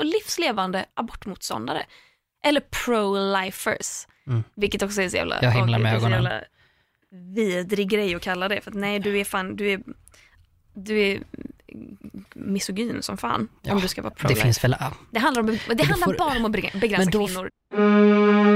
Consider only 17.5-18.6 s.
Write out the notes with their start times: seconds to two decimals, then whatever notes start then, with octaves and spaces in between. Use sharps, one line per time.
17.74 G#3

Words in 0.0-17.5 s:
livslevande abortmotståndare. Eller pro-lifers. Vilket också är så jävla, Mm. Jag himlar med det så ögonen. jävla vidrig grej att kalla det. För att nej, du är fan, du är, du är misogyn som fan. Ja, om du ska vara Det pro-life. finns väl, ja. Det handlar, om, det handlar får- bara om att begrä- begränsa då- kvinnor.